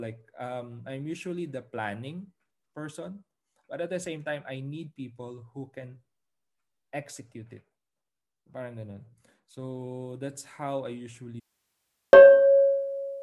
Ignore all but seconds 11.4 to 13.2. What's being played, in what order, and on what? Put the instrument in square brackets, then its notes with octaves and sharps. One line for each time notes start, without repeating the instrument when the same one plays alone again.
[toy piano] C#5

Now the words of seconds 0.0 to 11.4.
like um, I'm usually the planning person but at the same time I need people who can execute it. Parang ganun. So that's how I usually